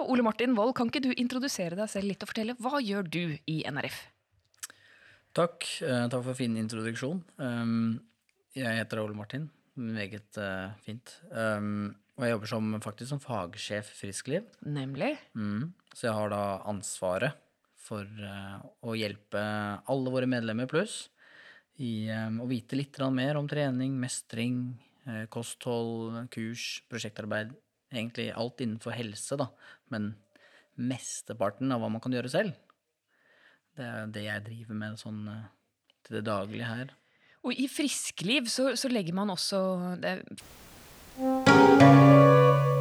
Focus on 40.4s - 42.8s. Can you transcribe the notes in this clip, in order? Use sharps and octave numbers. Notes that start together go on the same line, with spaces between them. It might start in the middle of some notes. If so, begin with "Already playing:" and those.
C4
B3 C#4 G4 G#4 A#4
C#3 B4 C#5 D5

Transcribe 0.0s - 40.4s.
Ole Martin Wold, kan ikke du introdusere deg selv litt og fortelle hva gjør du i NRF? Takk. eh, takk for fin introduksjon. Um, jeg heter Ole Martin. Meget eh, fint. Um, og jeg jobber som, faktisk som fagsjef friskliv. Nemlig Mm. Så jeg har da ansvaret for eh, å hjelpe alle våre medlemmer pluss i eh, å vite litt mer om trening, mestring, kosthold, kurs, prosjektarbeid. Egentlig alt innenfor helse, da. Men mesteparten av hva man kan gjøre selv. Det er det jeg driver med sånn eh, til det daglige her. Og i friskliv så, så legger man også er